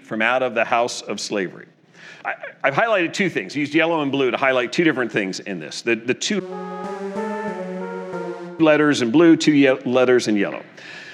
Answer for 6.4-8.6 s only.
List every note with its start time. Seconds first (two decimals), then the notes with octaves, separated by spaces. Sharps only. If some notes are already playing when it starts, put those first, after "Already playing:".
Already playing: F#3
6.51 G#4
6.84 G3
7.15 G#3 A4
7.47 F#3
7.80 A#4
8.12 F3 A#4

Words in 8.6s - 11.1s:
letters in blue, two ye- letters in yellow.